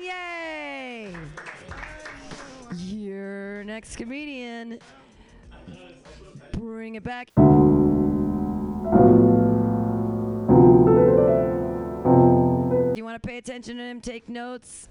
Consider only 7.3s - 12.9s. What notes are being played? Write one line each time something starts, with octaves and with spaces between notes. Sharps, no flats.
E1 D2 D3 E5
E5
B1 A2 F3 B3 F5
D2 C3 F3 B3
A4
B4
C5
D5
E5
F2 C3 F3 B3
B4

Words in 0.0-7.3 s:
Yay! Your next comedian. Bring it back.